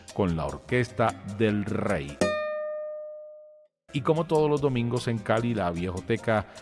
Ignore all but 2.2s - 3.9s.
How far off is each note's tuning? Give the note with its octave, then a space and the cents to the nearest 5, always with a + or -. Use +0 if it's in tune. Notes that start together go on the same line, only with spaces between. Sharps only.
D#5 -40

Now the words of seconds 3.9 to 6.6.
Y como todos los domingos en Cali, la Viejoteca